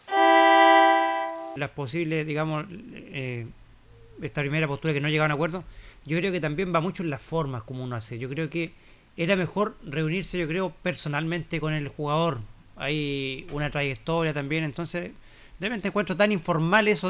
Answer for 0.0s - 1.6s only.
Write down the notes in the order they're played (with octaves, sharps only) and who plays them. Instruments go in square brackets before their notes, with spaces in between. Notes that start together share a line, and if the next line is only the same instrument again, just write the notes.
[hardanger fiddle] E4 G4